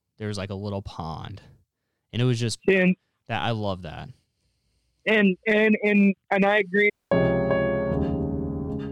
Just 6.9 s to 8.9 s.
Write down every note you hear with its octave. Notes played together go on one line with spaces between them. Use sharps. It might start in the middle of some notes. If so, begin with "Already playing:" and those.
C#2 C3 F3 G#3 C#5
C#5
F1 D#2 C#3 G#3
C#3 G#3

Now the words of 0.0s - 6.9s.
There was like a little pond, and it was just And that. I love that. And and and and I agree